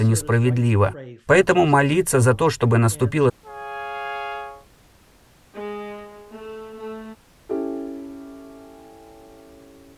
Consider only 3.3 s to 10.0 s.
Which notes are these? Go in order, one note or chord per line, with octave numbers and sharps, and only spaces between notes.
G#4 C#5 F5
G#3
A3
A3
C#4 E4 G4 A4